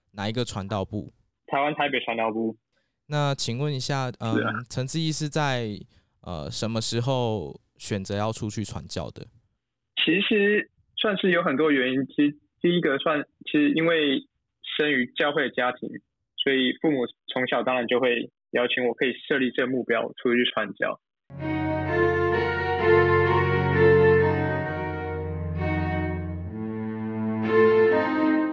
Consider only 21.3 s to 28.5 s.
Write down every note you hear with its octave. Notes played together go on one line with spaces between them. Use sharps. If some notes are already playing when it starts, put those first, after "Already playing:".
Already playing: F2 C#3
D#4 F#4
F4 A4
F#4 A#4
F#2 C#3 F4 A4
F#4 A#4
F4 A4
D#4 F#4
F2 D#3 F#4 A#4
D#4 F#4
A2
F4 A4
C4 D#4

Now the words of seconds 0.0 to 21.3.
哪一个传道部？台湾台北传道部。那请问一下，嗯，陈志毅是在呃什么时候选择要出去传教的？其实算是有很多原因，其实。第一个算，其实因为生于教会的家庭，所以父母从小当然就会邀请我可以设立这个目标出去传教。